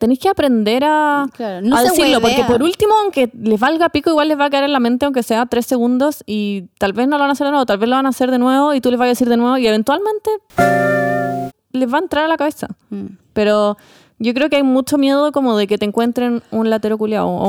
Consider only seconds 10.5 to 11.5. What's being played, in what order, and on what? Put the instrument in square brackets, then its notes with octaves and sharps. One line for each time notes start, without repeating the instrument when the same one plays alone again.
[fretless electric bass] C3 F#3 [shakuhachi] D5 [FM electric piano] F5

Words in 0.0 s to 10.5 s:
tenéis que aprender a, Claro, no a decirlo, huevea. porque por último, aunque les valga pico, igual les va a caer en la mente, aunque sea tres segundos, y tal vez no lo van a hacer de nuevo, tal vez lo van a hacer de nuevo y tú les vas a decir de nuevo y eventualmente